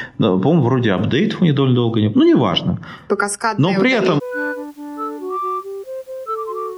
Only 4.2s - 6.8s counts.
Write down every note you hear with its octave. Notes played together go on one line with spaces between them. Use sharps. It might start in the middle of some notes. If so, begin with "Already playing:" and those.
Already playing: B4
D4 F#6
D4
D4
A4 E6
F#4
D6
F#4
G4
C5
C5
A4 E6
D6
F#4 C6
D6